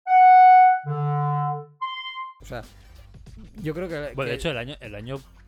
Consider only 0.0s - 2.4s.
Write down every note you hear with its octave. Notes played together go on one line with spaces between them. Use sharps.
F#5
D3
C6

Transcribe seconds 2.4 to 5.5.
O sea, yo creo que. Bueno, que- de hecho, el año, el año